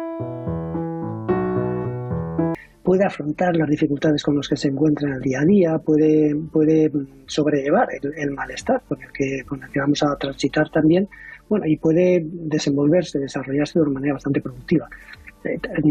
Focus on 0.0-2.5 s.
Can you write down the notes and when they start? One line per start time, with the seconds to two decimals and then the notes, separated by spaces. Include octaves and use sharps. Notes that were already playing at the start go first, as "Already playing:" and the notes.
Already playing: E4
0.19 B2
0.47 E2
0.74 E3
1.02 A2
1.29 B1 F#4
1.56 B2
1.84 B2
2.11 E2
2.38 E3 E4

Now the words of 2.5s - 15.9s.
puede afrontar las dificultades con las que se encuentra en el día a día, puede, puede sobrellevar el, malestar con el, que, con vamos a transitar también bueno, y puede desenvolverse, desarrollarse de una manera bastante productiva. Eh,